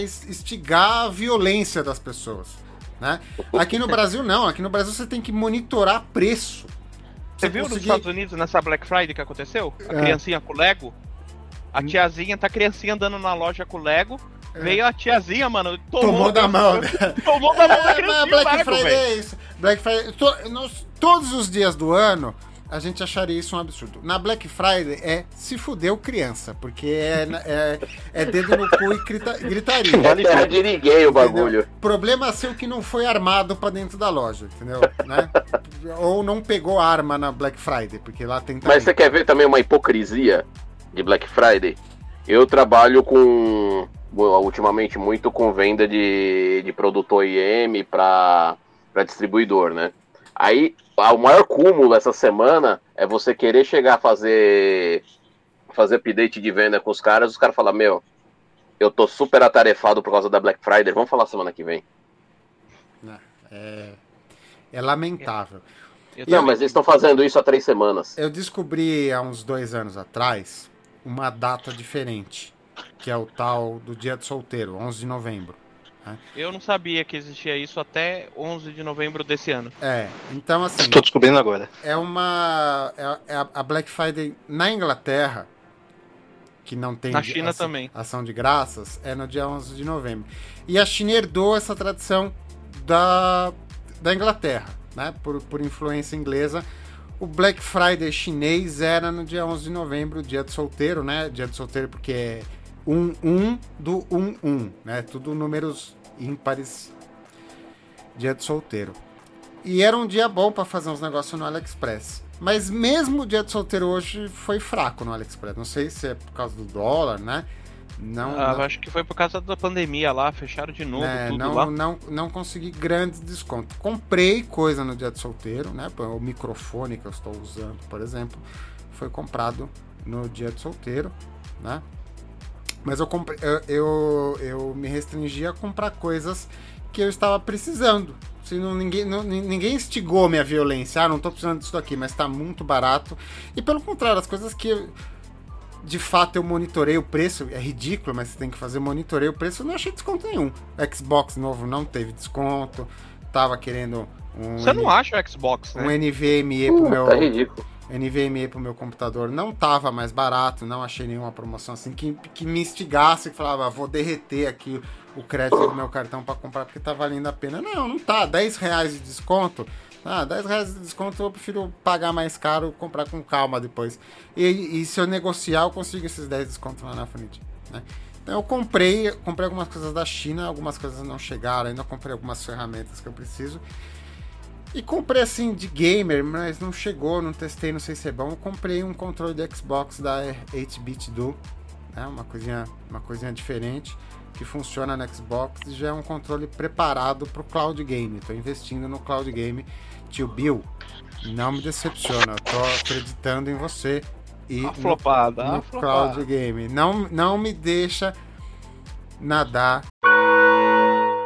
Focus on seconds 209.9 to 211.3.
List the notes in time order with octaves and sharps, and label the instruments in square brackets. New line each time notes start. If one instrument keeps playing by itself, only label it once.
[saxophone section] A2 B4 [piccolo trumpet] A#5 [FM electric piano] C#6 F#6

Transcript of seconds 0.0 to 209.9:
instigar a violência das pessoas. Né? Aqui no Brasil, não. Aqui no Brasil você tem que monitorar preço. Você viu nos Estados Unidos nessa Black Friday que aconteceu? A É. criancinha com Lego? A tiazinha, tá criancinha andando na loja com Lego. Veio a tiazinha, mano, tomou, Tomou da mão. né? Tomou da mão da É, criancinha. mas Black Friday é isso. Black Friday. to- nos- todos os dias do ano, a gente acharia isso um absurdo. Na Black Friday é se fudeu criança, porque é, é, é dedo no cu e grita- gritaria. É terra de ninguém o bagulho. Entendeu? Problema seu que não foi armado pra dentro da loja, entendeu? Né? Ou não pegou arma na Black Friday, porque lá tem Mas você quer ver também uma hipocrisia de Black Friday? Eu trabalho com ultimamente muito com venda de, de produto OEM para distribuidor, né? Aí o maior cúmulo essa semana é você querer chegar a fazer fazer update de venda com os caras, os caras falam, meu, eu tô super atarefado por causa da Black Friday, vamos falar semana que vem. É, é lamentável. Eu Não, também- mas eles estão fazendo isso há três semanas. Eu descobri há uns dois anos atrás uma data diferente, que é o tal do Dia do Solteiro, 11 de novembro. Eu não sabia que existia isso até 11 de novembro desse ano. É, então assim, Estou descobrindo agora. é uma. É, é a- Black Friday na Inglaterra, que não tem Na China ação, também. ação de graças, é no dia 11 de novembro. E a China herdou essa tradição da, da Inglaterra, né? Por, por influência inglesa. O Black Friday chinês era no dia 11 de novembro, dia do solteiro, né? Dia do solteiro porque é 1, 1 do 1, 1, né? Tudo números ímpares. Dia do solteiro. E era um dia bom para fazer uns negócios no AliExpress. Mas mesmo o dia do solteiro hoje foi fraco no AliExpress. Não sei se é por causa do dólar, né? Não, Ah, não, Acho que foi por causa da pandemia lá, fecharam de novo é, tudo não, lá. não, não consegui grandes descontos. Comprei coisa no dia do solteiro, né? O microfone que eu estou usando, por exemplo, foi comprado no dia do solteiro, né? Mas eu, comprei, eu, eu, eu me restringi a comprar coisas que eu estava precisando. Se não, ninguém, não, ni- ninguém instigou minha violência. Ah, não tô precisando disso aqui, mas tá muito barato. E pelo contrário, as coisas que de fato eu monitorei o preço, é ridículo, mas você tem que fazer, monitorei o preço, eu não achei desconto nenhum. O Xbox novo não teve desconto. Tava querendo um, Você não acha o Xbox, um né? NVMe pro Uh, meu. tá ridículo. NVMe pro meu computador não tava mais barato, não achei nenhuma promoção assim que, que me instigasse, que falava, "Ah, vou derreter aqui o crédito do meu cartão para comprar porque tá valendo a pena. Não, não tá. 10 reais de desconto. Ah, 10 reais de desconto eu prefiro pagar mais caro, comprar com calma depois. E, e se eu negociar, eu consigo esses 10 descontos lá na frente. Né? Então eu comprei, comprei algumas coisas da China, algumas coisas não chegaram, ainda comprei algumas ferramentas que eu preciso. E comprei assim de gamer, mas não chegou, não testei, não sei se é bom. Eu comprei um controle de Xbox da 8-bit Duo, né? Uma coisinha, uma coisinha diferente que funciona no Xbox e já é um controle preparado para o cloud game. Estou investindo no cloud game. Tio Bill, não me decepciona. Eu tô acreditando em você e A no flopada, no a flopada. cloud game. Não, não me deixa nadar